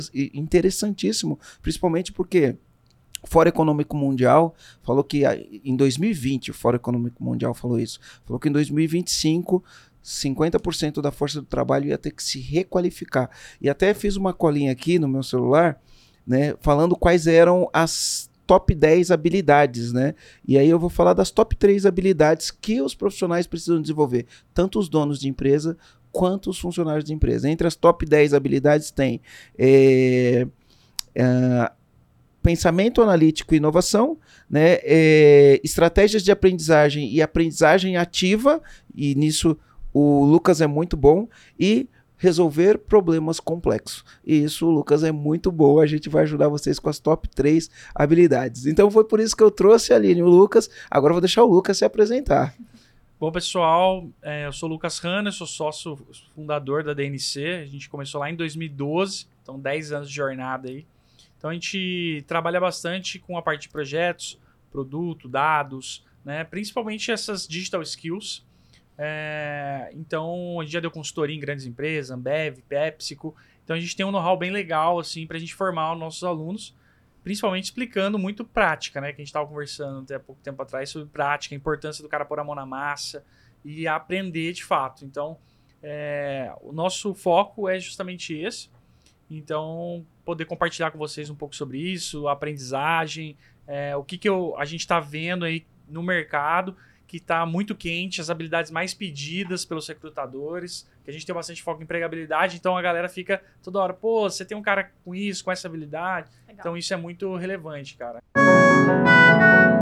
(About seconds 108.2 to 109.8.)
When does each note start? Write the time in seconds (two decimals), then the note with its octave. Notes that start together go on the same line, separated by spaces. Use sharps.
108.36 A2 C#3 C#5
108.47 F#3
108.53 B2 E3
108.70 C#3 F#3
108.87 F#3 B3
109.05 B2 E3 B4
109.28 E3 A3
109.39 A3 F#4
109.52 F#3 B3